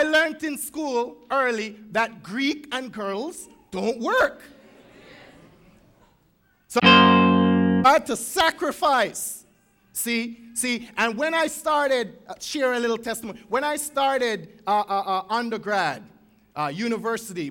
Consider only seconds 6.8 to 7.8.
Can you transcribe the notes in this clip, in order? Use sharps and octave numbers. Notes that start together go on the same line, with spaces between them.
F#2 A#3 C5